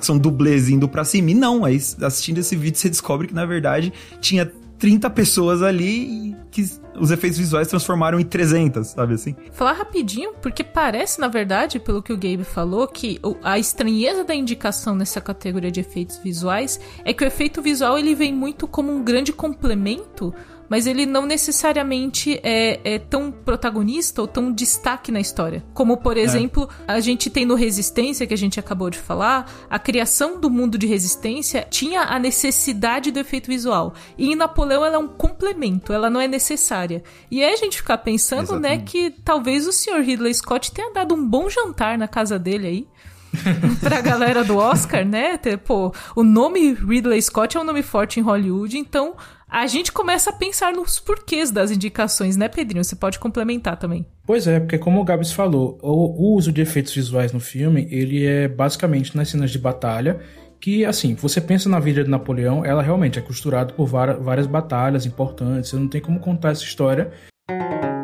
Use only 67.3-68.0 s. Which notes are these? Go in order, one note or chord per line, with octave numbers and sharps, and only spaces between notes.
F#3
F3
D#3
C#3